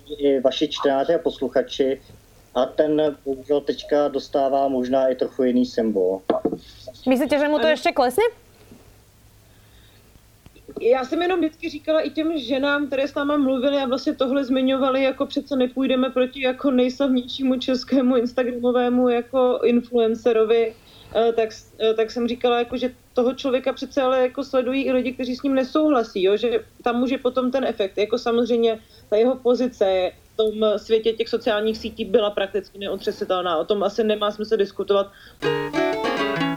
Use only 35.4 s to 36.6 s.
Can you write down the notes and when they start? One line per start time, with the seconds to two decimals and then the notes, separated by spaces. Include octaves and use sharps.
35.42 D3 G#4 A#4
35.73 D4 E4 F#4
35.93 A4
36.04 A#3 C4 C#4 F4 G#4
36.17 G3 A3 C#4 G#4
36.36 E3 C#4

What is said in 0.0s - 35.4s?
i vaši čtenáři a posluchači, a ten bohužel teďka dostává možná i trochu jiný symbol. Myslíte, že mu to ještě klesne? Já jsem jenom vždycky říkala i těm ženám, které s náma mluvili a vlastně tohle zmiňovali, jako přece nepůjdeme proti jako nejslavnějšímu českému instagramovému jako influencerovi, eh, tak, eh, tak jsem říkala, jako, že toho člověka přece ale jako sledují i lidi, kteří s ním nesouhlasí, jo? že tam může potom ten efekt. Jako samozřejmě ta jeho pozice v tom světě těch sociálních sítí byla prakticky neotřesitelná. O tom asi nemá smysl diskutovat.